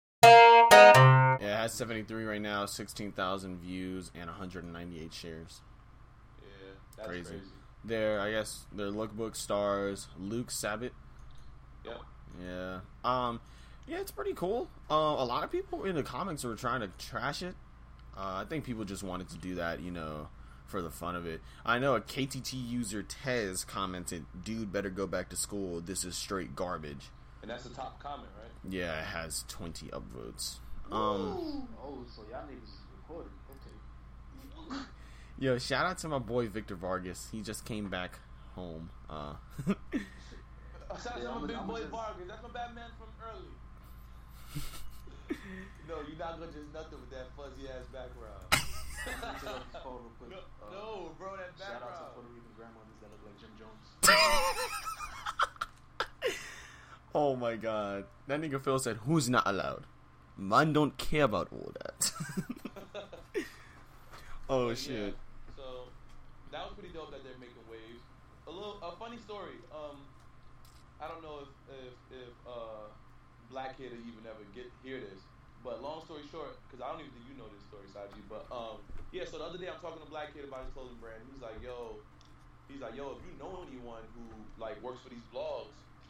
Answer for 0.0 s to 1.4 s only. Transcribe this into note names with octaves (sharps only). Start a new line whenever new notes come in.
A#3
G#3 B3 D#4
C3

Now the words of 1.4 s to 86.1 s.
Yeah, it has 73 right now, 16,000 views, and 198 shares. Yeah. That's Crazy. crazy. Their, I guess, their lookbook stars Luke Sabbat. Yeah. Yeah. Um. Yeah, it's pretty cool. Uh, a lot of people in the comics were trying to trash it. Uh, I think people just wanted to do that, you know, for the fun of it. I know a KTT user Tez commented, "Dude, better go back to school. This is straight garbage." And that's the top comment, right? Yeah, it has twenty upvotes. Um. Oh, so y'all niggas is recording. Okay. Yo, shout out to my boy Victor Vargas. He just came back home. Uh. Shout out to my big boy just- Vargas. That's my Batman from early. no, you're not gonna just nothing with that fuzzy ass background. Let me check out this phone real quick. no, Uh, no, bro, that background. Shout out to. Puerto Rican grandmothers that look like Jim Jones. oh my god, that nigga Phil said, "Who's not allowed?" Man don't care about all that. Oh But shit. yeah, so that was pretty dope that they're making waves. A little, a funny story. Um, I don't know if if, if uh, Black Kid will even ever get hear this, but long story short, because I don't even think you know this story, Saji. But um, yeah. So the other day I'm talking to Black Kid about his clothing brand. He's like, "Yo," he's like, "Yo, if you know anyone who like works for these blogs,